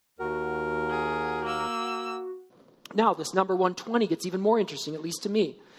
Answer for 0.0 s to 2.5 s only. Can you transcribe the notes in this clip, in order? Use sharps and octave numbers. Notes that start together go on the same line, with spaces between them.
D#2 F#4 A#4
G#4
A#3 E6